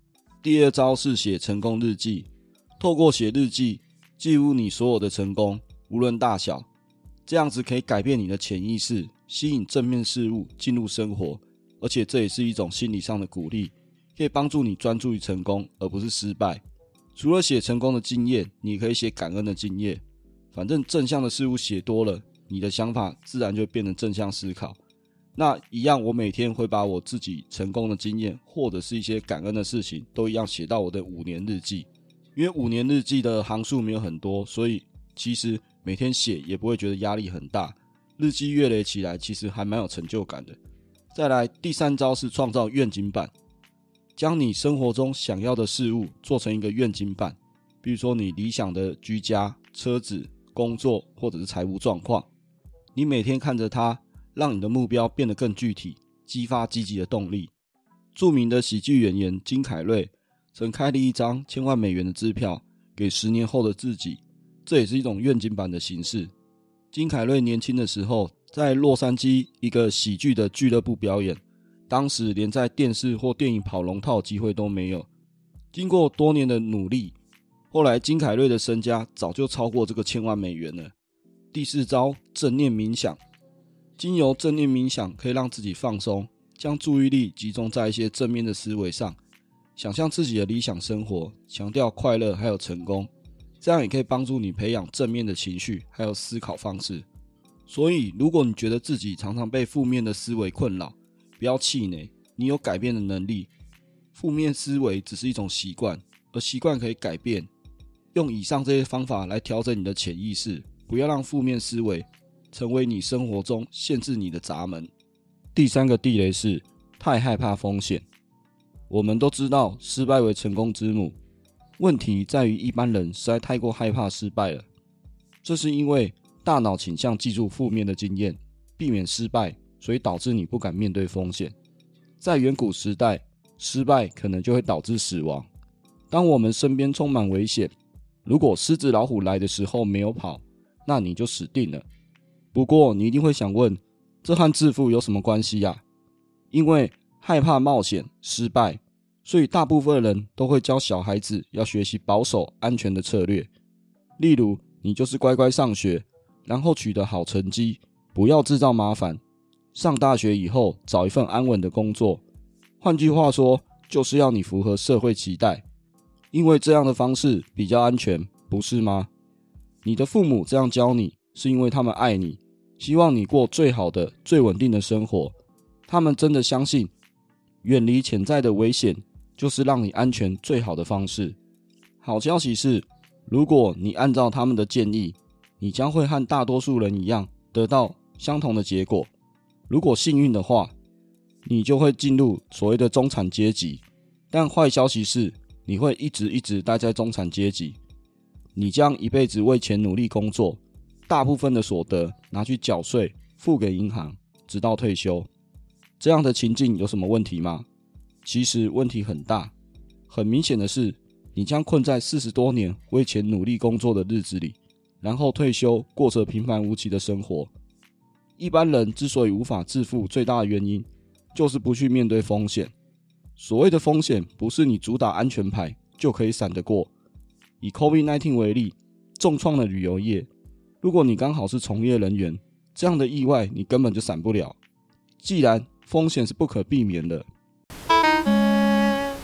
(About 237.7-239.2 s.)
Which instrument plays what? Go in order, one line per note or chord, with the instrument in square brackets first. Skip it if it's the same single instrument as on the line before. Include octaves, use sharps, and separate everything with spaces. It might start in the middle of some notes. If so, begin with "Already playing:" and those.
[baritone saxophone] E4 [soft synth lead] A4
[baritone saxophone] D#4 [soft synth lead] E4
[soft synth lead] G#3 [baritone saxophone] C#4